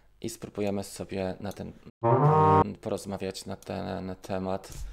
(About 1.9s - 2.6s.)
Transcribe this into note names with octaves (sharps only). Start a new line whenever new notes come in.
A#2
C3
D3
G2 D#3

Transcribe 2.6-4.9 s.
porozmawiać na ten temat,